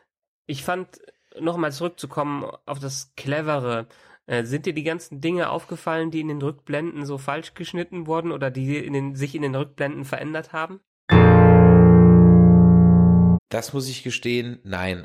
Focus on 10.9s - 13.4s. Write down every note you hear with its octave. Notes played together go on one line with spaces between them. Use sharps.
A#1 F2 A6